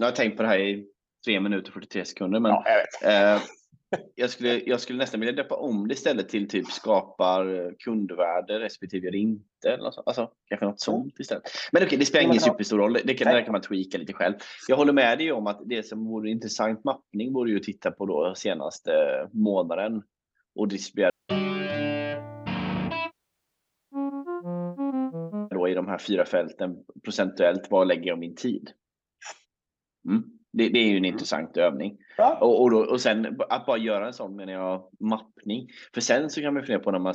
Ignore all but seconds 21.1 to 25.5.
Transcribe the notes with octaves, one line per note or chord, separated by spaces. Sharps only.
G3 F#4 A4 D5 D#5
A2 D4
D#2 F#3
E4
C#4
C#4
F4
F3
C#4
C4
E3
G#3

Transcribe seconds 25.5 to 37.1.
då i de här fyra fälten procentuellt. Vad lägger jag min tid? Mm. Det, det, är ju en mm. intressant övning. Ja. Och, och, då, och sen att bara göra en sån menar jag mappning. För sen så kan man fundera på när man